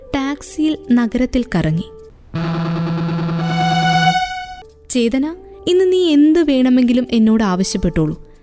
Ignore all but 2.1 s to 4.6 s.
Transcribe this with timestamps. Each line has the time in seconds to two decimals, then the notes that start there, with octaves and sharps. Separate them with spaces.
2.35 E3 F3
3.36 F#5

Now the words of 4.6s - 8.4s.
ചേതന ഇന്ന് നീ എന്ത് വേണമെങ്കിലും എന്നോട് ആവശ്യപ്പെട്ടോളൂ.